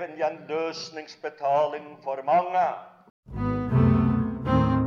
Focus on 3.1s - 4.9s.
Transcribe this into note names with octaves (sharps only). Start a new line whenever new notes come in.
G#1 B3
C#2 F#2 C3 A3 B3
C3
D#2 A2 D#3 C4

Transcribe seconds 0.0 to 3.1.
en gjenløsningsbetaling for mange,